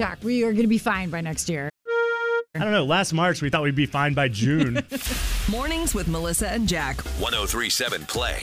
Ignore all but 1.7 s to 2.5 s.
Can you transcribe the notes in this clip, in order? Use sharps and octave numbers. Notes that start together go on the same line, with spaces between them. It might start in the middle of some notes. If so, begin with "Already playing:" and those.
A#4